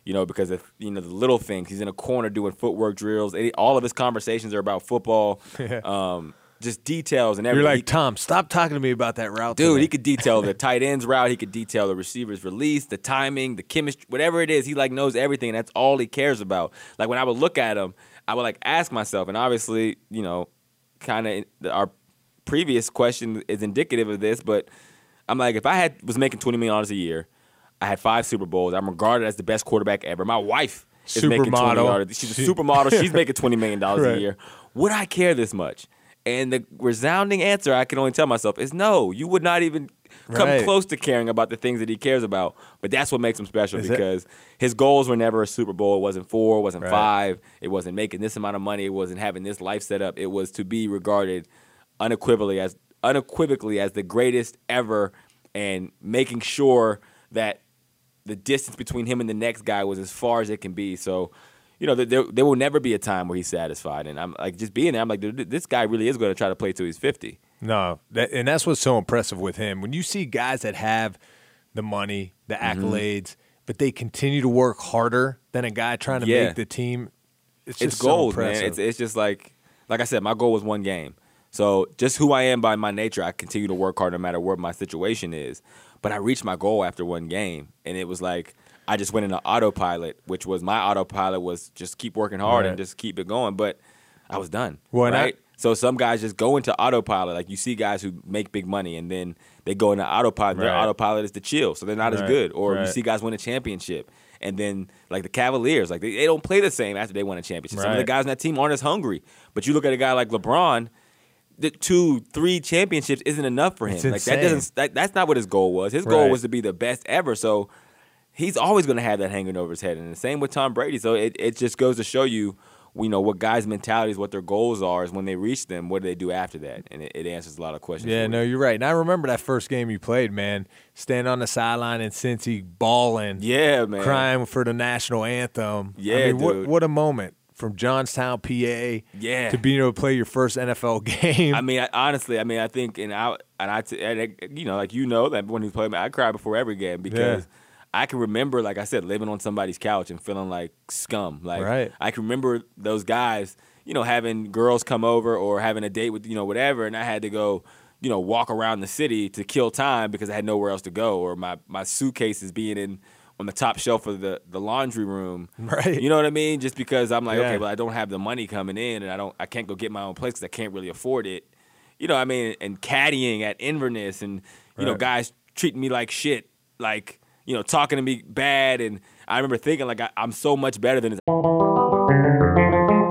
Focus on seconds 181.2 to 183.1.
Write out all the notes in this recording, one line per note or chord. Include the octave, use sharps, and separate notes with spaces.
E3
E3
G3
B3
G3
C#3
D3
F2
F3
F3
G#3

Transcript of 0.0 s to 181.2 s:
You know, because of, you know, the little things. He's in a corner doing footwork drills. All of his conversations are about football. um, just details and You're everything. like, Tom, stop talking to me about that route. Dude, today." he could detail the tight ends route. He could detail the receivers release, the timing, the chemistry, whatever it is. He like knows everything, and that's all he cares about. Like when I would look at him, I would like ask myself, and obviously, you know, kind of our previous question is indicative of this, but I'm like, if I had was making twenty million dollars a year, I had five Super Bowls. I'm regarded as the best quarterback ever. My wife is making twenty dollars. She's a supermodel. She's making twenty million dollars Right. a year. Would I care this much? And the resounding answer I can only tell myself is no. You would not even come Right. close to caring about the things that he cares about. But that's what makes him special Is it- because his goals were never a Super Bowl. It wasn't four, it wasn't Right. five, it wasn't making this amount of money, it wasn't having this life set up. It was to be regarded unequivocally as unequivocally as the greatest ever and making sure that the distance between him and the next guy was as far as it can be. So, you know, there, there will never be a time where he's satisfied. And I'm like, just being there, I'm like, this guy really is going to try to play till he's 50. No, that, and that's what's so impressive with him. When you see guys that have the money, the Mm-hmm. accolades, but they continue to work harder than a guy trying to Yeah. make the team. It's just it's goals, so man. It's, it's just like, like I said, my goal was one game. So just who I am by my nature, I continue to work hard no matter what my situation is. But I reached my goal after one game, and it was like I just went into autopilot, which was my autopilot was just keep working hard Right. and just keep it going. But I was done. Well, and I- right. so some guys just go into autopilot. Like you see guys who make big money and then they go into autopilot. Their autopilot is to chill, so they're not Right. as good. Or you see guys win a championship, and then like the Cavaliers, like they, they don't play the same after they win a championship. Some of the guys on that team aren't as hungry. But you look at a guy like LeBron, the two, three championships isn't enough for him. It's like that doesn't. That, that's not what his goal was. His goal Right. was to be the best ever. So he's always going to have that hanging over his head. And the same with Tom Brady. So it, it just goes to show you, you know, what guys' mentalities, what their goals are, is when they reach them, what do they do after that? And it, it answers a lot of questions. Yeah, no, you. you're right. And I remember that first game you played, man. Stand on the sideline in Cincy, balling, Yeah, man. crying for the national anthem. I Yeah, mean, what dude. what a moment from Johnstown, PA, Yeah. to being able to play your first NFL game. I mean, I, honestly, I mean, I think, and I, and I, and it- you know, like you know, that when he played, I cry before every game because Yeah. I can remember, like I said, living on somebody's couch and feeling like scum. Like Right. I can remember those guys, you know, having girls come over or having a date with, you know, whatever, and I had to go, you know, walk around the city to kill time because I had nowhere else to go, or my my suitcases being in on the top shelf of the the laundry room. Right. You know what I mean? Just because I'm like, Yeah. okay, but I don't have the money coming in, and I don't, I can't go get my own place because I can't really afford it. You know, what I mean, and caddying at Inverness, and you know, guys treating me like shit, like you know, talking to me bad, and I remember thinking like I, I'm so much better than this.